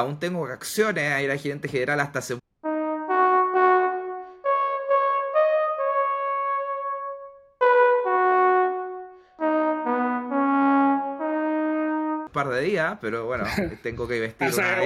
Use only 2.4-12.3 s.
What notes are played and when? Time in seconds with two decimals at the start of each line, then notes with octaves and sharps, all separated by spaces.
2.64 D#4
3.09 F#4
3.54 F#4
4.45 C#5
4.89 C#5
5.35 D#5
5.80 C#5
7.61 B4
8.06 F#4
9.40 D#4
9.86 B3
10.31 C#4
11.21 D#4